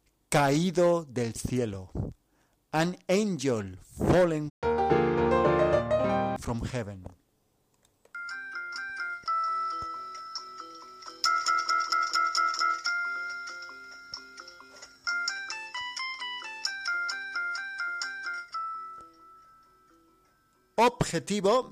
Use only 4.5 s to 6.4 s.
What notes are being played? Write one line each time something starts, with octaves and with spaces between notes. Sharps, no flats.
D#2 A#4
G4
D3 F3 A#3 F4 G#4
D#2 A#4
C5
D3 F3 A#3 F4 D5
D#5
A#2 D5
D#5
G3 C4
G5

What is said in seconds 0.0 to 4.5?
caído del cielo. An angel fallen